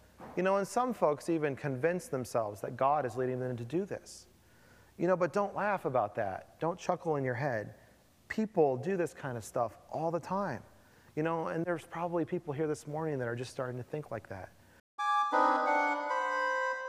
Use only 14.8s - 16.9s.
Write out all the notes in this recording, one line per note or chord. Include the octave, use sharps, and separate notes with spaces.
G#5 D6
C4 D4 D#4 B4
D4 F#5
C5 B5